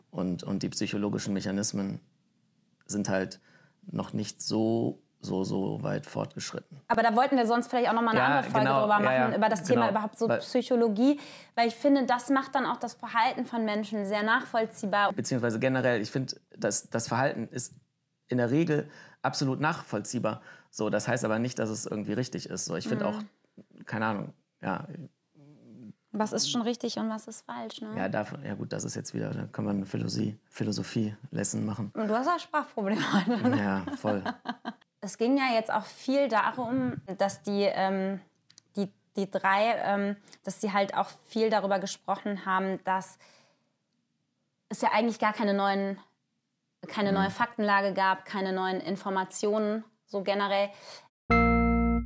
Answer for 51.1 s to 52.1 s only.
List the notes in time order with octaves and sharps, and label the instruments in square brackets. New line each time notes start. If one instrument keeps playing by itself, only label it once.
[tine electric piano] A#1 A#3 E6 C7